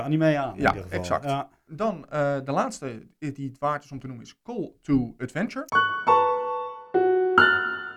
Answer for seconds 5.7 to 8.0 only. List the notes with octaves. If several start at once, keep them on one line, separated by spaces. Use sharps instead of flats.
C#6 F#6
B4 A5 C#6
F#4
F6 F#6 A6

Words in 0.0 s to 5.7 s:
anime aan. in Ja, ieder geval. exact. Ja. Dan de laatste die het waard is om te noemen is Call to Adventure.